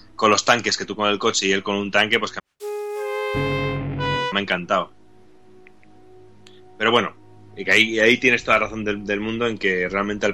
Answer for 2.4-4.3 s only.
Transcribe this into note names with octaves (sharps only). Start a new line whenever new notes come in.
G#4
C5
G1 C#3
B4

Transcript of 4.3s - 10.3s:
me ha encantado. Pero bueno, y que ahí, ahí tienes toda la razón del, del mundo en que realmente al